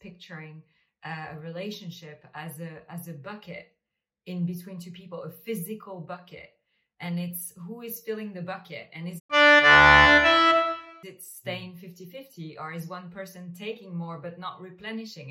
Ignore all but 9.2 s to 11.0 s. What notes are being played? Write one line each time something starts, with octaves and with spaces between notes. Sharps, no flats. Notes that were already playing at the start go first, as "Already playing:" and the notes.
D4 D5
D2 D3 D4 D5
E4 E5